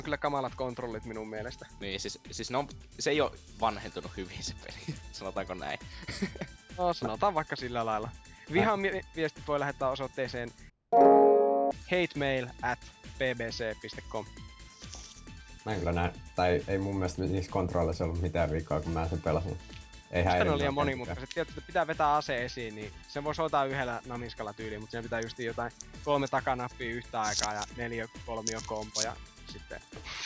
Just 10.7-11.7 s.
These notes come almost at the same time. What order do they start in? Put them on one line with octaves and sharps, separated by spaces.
A#3 C#4 G#4 G#3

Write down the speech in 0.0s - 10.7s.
kyllä kamalat kontrollit minun mielestä. Niin siis, siis ne on, se ei ole vanhentunut hyvin se peli, sanotaanko näin. No, sanotaan vaikka sillä lailla. Vihan mi- viestit voi lähettää osoitteeseen